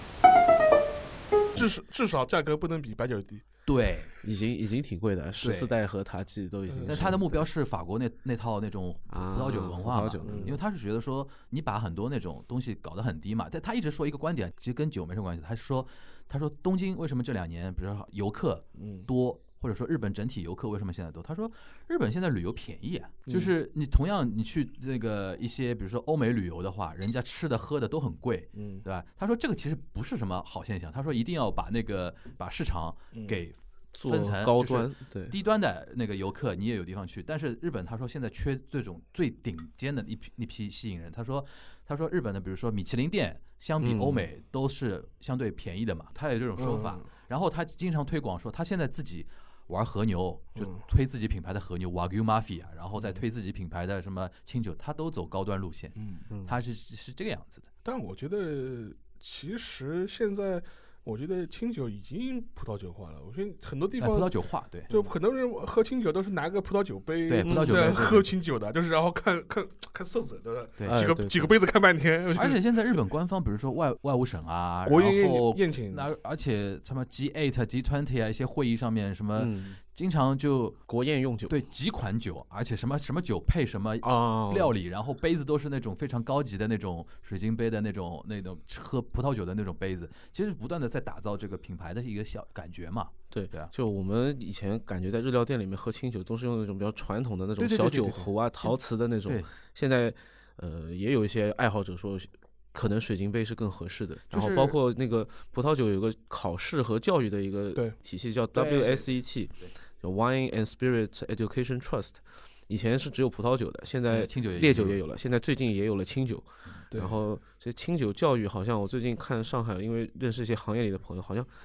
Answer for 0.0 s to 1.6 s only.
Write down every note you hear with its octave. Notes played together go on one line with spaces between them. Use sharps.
F#5
F5
E5
D#5
D5
G#4